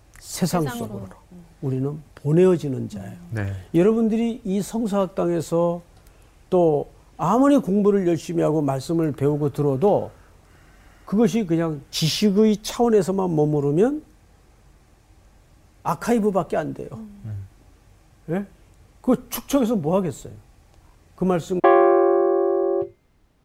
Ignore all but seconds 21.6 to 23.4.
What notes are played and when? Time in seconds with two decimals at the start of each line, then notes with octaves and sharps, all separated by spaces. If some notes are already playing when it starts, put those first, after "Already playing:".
21.64 F4 G4 C#5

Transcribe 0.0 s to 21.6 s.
세상 세상으로. 속으로 우리는 보내어지는 자예요. 네. 여러분들이 이 성서학당에서 또 아무리 공부를 열심히 하고 말씀을 배우고 들어도 그것이 그냥 지식의 차원에서만 머무르면 아카이브밖에 안 돼요. 예? 그 축적해서 뭐 하겠어요? 그 말씀